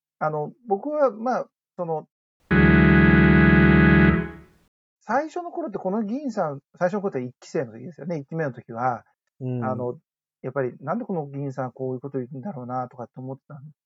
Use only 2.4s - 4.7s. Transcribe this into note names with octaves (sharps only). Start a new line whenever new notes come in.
D2 E3 F#3 G#3